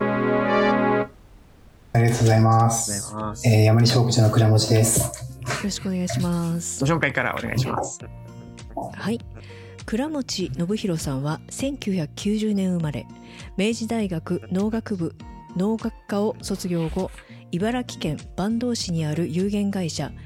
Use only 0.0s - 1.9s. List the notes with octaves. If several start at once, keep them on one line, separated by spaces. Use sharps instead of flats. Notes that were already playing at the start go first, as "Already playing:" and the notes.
Already playing: B2 G#3 C#4
D5